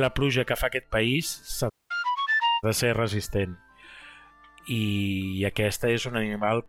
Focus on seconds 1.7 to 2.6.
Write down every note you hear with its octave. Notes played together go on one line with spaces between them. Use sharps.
F6
B5
C#6
A6
A#5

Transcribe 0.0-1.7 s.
la pluja que fa aquest país s'ha